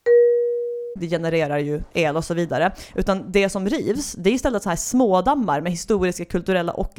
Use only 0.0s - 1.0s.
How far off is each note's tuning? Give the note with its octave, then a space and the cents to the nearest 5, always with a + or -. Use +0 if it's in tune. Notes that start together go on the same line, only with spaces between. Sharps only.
A#4 +45